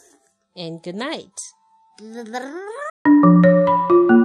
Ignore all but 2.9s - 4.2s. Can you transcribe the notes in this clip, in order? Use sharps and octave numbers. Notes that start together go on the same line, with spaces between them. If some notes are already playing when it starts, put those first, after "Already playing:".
D4
F3
C#5
B5
F4
A#3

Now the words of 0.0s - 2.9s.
and good night. Bye.